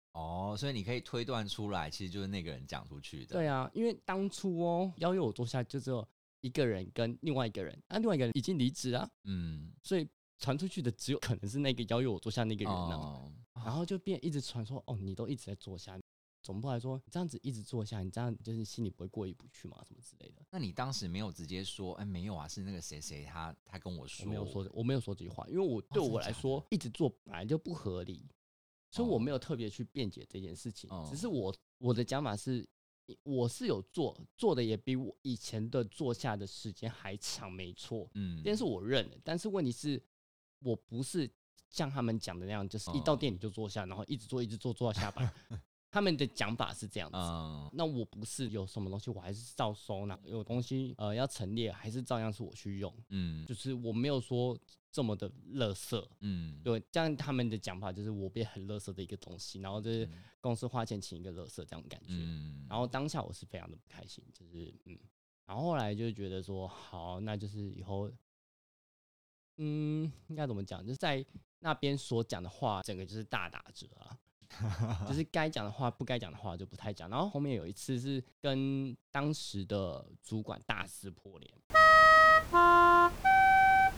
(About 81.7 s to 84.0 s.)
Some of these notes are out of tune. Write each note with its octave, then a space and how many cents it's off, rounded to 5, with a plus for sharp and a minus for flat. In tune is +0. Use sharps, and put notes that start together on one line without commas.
D#5 +35
F4 -10
G5 -35